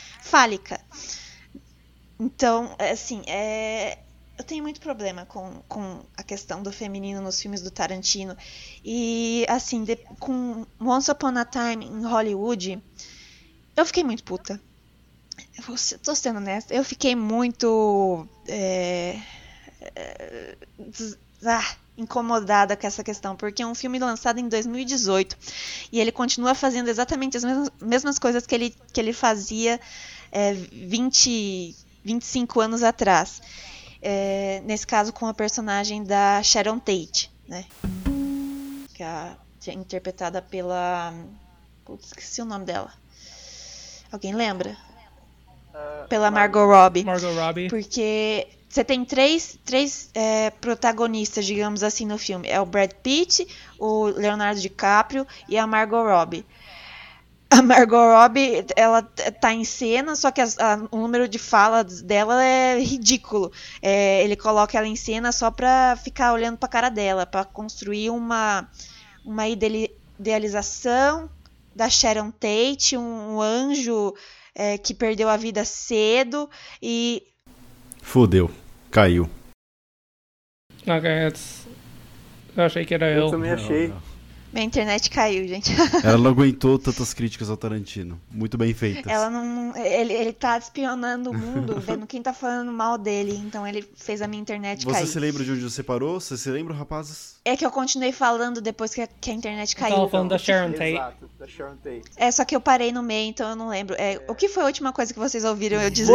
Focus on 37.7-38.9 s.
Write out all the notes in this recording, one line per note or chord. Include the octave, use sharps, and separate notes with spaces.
F#3
C#4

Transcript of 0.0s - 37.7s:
fálica. Então, assim, é, eu tenho muito problema com, com a questão do feminino nos filmes do Tarantino. E, assim, de, com Once Upon a Time em Hollywood, eu fiquei muito puta. Eu tô sendo honesta, eu fiquei muito. É, é, ah, incomodada com essa questão, porque é um filme lançado em 2018 e ele continua fazendo exatamente as mesmas, mesmas coisas que ele, que ele fazia é, 20, 25 anos atrás. É, nesse caso com a personagem da Sharon Tate, né?